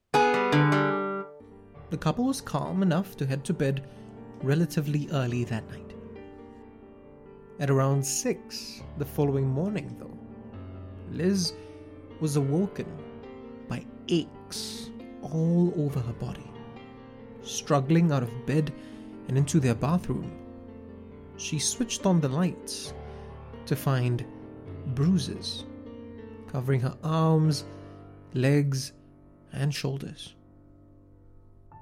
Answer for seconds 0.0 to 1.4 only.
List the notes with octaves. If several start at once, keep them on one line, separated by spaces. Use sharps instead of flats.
B3 G#4
G3
D3
G3